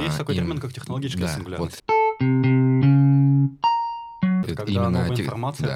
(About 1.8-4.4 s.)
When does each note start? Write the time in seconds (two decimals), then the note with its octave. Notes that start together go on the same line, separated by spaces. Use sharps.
1.89 A4
2.21 C3
2.44 C3
2.83 C#3
3.64 A#5
4.23 F#3